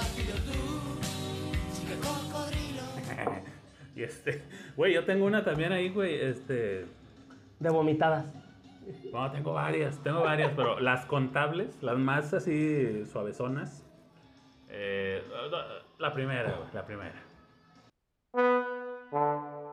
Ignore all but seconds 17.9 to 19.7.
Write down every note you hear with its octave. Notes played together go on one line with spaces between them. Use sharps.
B3
D3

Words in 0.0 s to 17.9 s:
Y este, güey, yo tengo una también ahí, güey. Este, De vomitadas. no, tengo varias, tengo varias, pero las contables, las más así suavezonas. eh, la primera, güey, la primera.